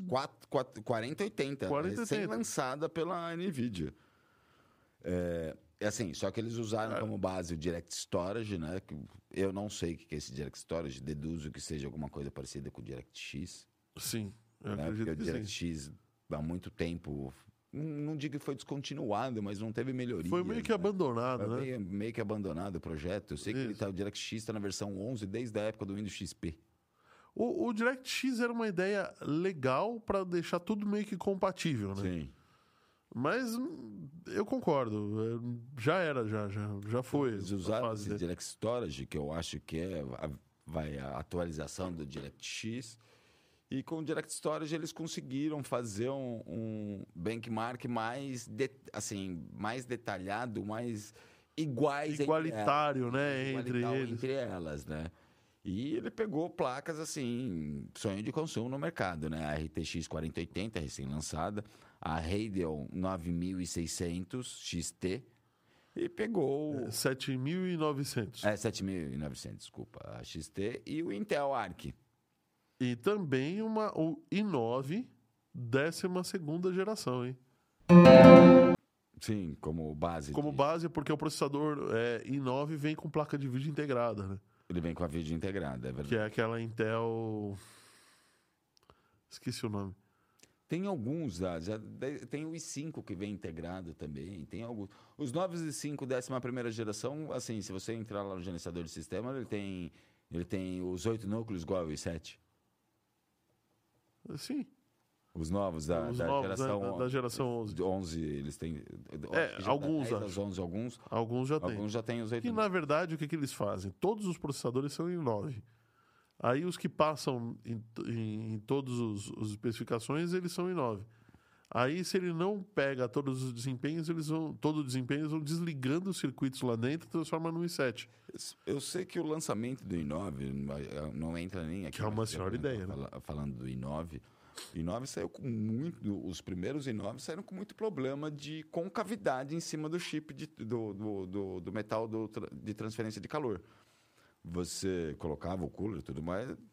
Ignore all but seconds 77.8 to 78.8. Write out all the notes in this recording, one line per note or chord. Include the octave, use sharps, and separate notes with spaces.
F3
C3 C4
D4
F3 C4
F3 C4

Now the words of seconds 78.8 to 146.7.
Sim, como base. Como de- base, porque o processador é, i9 vem com placa de vídeo integrada, né? Ele vem com a vídeo integrada, é verdade. Que é aquela Intel. Esqueci o nome. Tem alguns, ah, já de- tem o i5 que vem integrado também, tem alguns. Os novos i5 décima primeira geração, assim, se você entrar lá no gerenciador de sistema, ele tem, ele tem os oito núcleos igual ao i7. Sim. Os novos da, Os da novos geração da, da geração 11. 11, eles têm... É, já alguns, dá 10 acho. aos 11, alguns, Alguns já tem. alguns já têm os oito E na verdade, o que, que eles fazem? Todos os processadores são em 9. Aí os que passam em, em, em todas os, as especificações, eles são em 9. Aí, se ele não pega todos os desempenhos, eles vão. Todo o desempenho, eles vão desligando os circuitos lá dentro e transforma no i7. Eu sei que o lançamento do i9 não- entra nem aqui. Que é uma senhora tô ideia, né? fala- Falando do i9, o i9 saiu com muito. Os primeiros i9 saíram com muito problema de concavidade em cima do chip de- do, do, do, do metal do de transferência de calor. Você colocava o cooler e tudo mais,